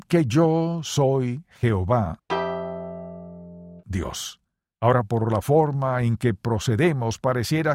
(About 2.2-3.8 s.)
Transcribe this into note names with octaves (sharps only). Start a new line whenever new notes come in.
F2 G4 E5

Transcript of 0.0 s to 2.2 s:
que yo soy Jehová